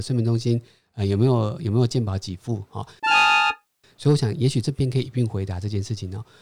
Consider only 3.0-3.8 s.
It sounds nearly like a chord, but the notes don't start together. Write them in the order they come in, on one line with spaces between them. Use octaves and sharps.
A5 F6 G#5 D#6